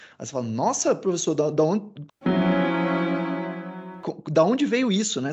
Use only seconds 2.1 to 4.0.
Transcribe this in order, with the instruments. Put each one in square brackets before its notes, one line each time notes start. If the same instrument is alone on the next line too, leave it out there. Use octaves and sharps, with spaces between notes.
[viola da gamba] F3 E4 [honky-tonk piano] F#3 [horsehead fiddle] C#4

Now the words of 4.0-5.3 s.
da onde veio isso? Né?